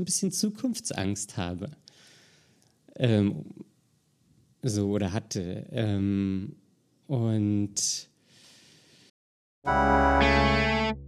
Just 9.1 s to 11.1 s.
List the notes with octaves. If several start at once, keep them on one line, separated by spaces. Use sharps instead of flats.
C#2 C#3 G3 E4 F#5
A3 G#5